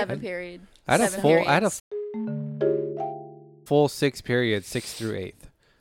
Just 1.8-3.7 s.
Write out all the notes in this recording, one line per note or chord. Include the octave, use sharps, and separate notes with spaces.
G#4
A3
D3
E4 F4 G4 G#4 C#5 D#5
E5 F5 G5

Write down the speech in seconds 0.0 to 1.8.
seven period. I had a seven full. I had a periods.